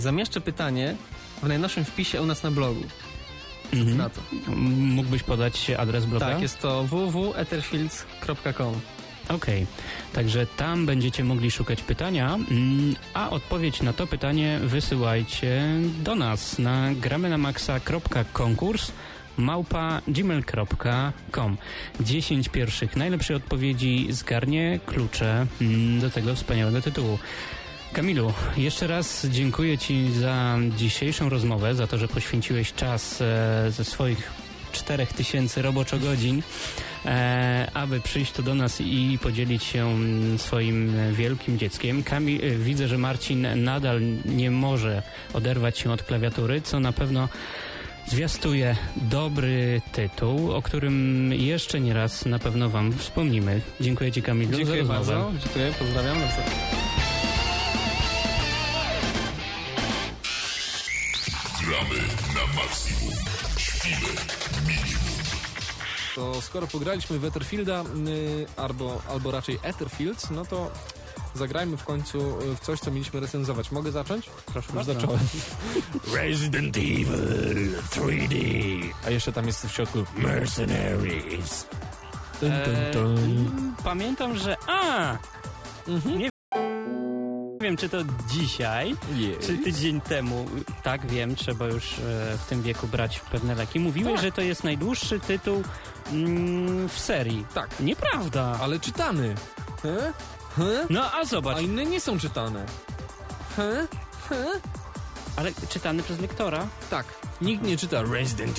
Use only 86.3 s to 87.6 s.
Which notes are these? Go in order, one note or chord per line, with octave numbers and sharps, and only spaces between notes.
A3 G5
B2